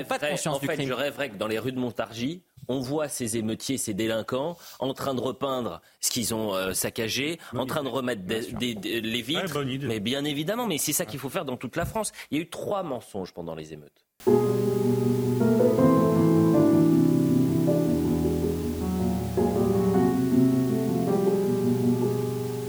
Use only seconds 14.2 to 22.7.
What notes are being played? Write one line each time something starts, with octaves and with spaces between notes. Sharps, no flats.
B2 G#3 G#4
G3
G3
B2
B2
B2
A3 A#3 A#4
A2 B3 B4
E3 C4 C5
A3
E3
A2
E3 D4 D5
E3
C3
C3
C3
E3
G#3 D4 D5
E2
E2
G#3
G#3
E2
F#3
A#2
F#3
A#2 G#3 G#4
A#2 G3 G4
F#3 F#4
C3 F#4
C3
C3
C3
A3
F3
G3 G#3 G4
G#3
B2
B2
B2
G#3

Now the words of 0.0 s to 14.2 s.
pas de conscience en du fait, crime. Je rêverais que dans les rues de Montargis, on voit ces émeutiers, ces délinquants en train de repeindre ce qu'ils ont euh, saccagé, en train de remettre les vitres. mais bien évidemment, mais c'est ça qu'il faut faire dans toute la France. Il y a eu trois mensonges pendant les émeutes.